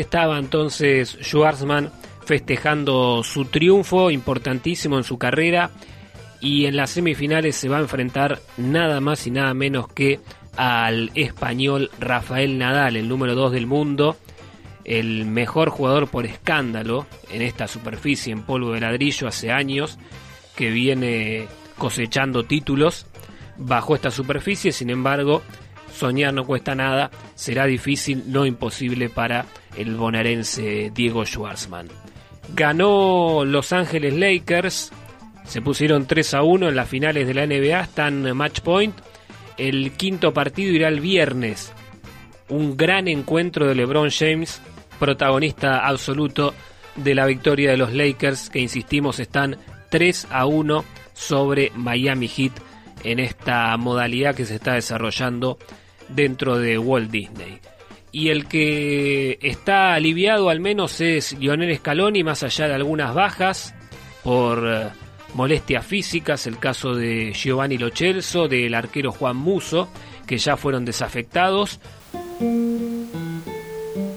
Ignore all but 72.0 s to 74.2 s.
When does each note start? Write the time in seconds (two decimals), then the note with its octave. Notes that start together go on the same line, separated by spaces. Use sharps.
72.14 F4
72.40 A#3
72.78 A#3
73.14 E3
73.47 A4
73.95 G3